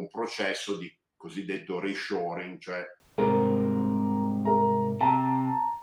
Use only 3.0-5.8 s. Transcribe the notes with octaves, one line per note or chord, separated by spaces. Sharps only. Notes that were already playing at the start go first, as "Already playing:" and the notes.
C2 G#2 C3 A#4 C5
A#4 E5 A#5
C3 A5 A#5